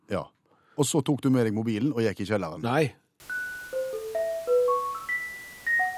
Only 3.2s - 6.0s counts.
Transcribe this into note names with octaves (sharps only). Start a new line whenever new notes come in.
F#6
C5
A4
E5
B4
C#6
E6
B6
A#6
F#5